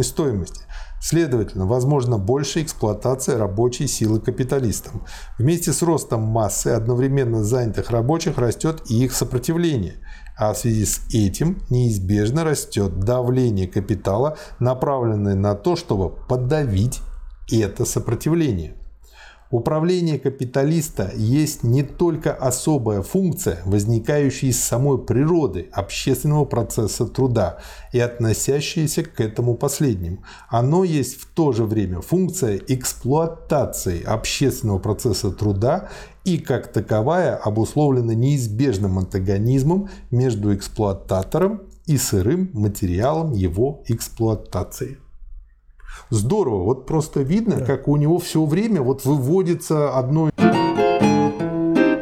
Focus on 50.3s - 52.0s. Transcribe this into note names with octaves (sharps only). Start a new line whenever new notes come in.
E3 F3 A3 B3 D4
C#3 E3 F#4 F#5 A#5
F4 G#4 C5
G#2 D3 D4 G#4 G#5
E3
C4 D4 D#4 G4 C5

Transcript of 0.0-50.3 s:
стоимости. Следовательно, возможно большая эксплуатация рабочей силы капиталистам. Вместе с ростом массы одновременно занятых рабочих растет и их сопротивление, а в связи с этим неизбежно растет давление капитала, направленное на то, чтобы подавить это сопротивление. Управление капиталиста есть не только особая функция, возникающая из самой природы общественного процесса труда и относящаяся к этому последнему. Оно есть в то же время функция эксплуатации общественного процесса труда и как таковая обусловлена неизбежным антагонизмом между эксплуататором и сырым материалом его эксплуатации. Здорово, вот просто видно, да. как у него все время вот выводится одно